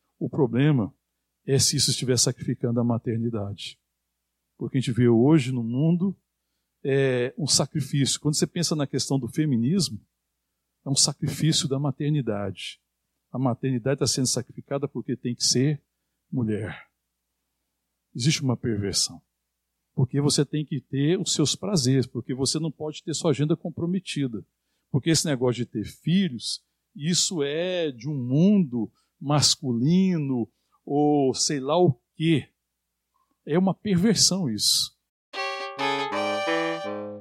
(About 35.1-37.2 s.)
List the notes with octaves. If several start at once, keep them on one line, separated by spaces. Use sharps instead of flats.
G4 C#5
C#3 G#4 A4
G#2 D5 G5
E3
G#2